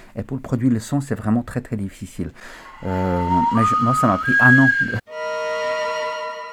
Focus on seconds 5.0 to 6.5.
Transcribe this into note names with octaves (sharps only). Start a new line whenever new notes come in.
A#4 D#5 B5 C#6 F6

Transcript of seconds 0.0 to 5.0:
et pour produire le son, c'est vraiment très très difficile. Euh, mais moi, ça m'a pris un an